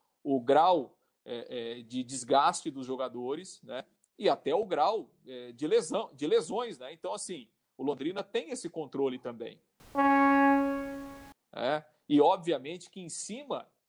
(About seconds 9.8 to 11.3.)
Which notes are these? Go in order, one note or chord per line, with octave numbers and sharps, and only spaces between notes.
C#4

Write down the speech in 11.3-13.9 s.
Né? E, obviamente, que em cima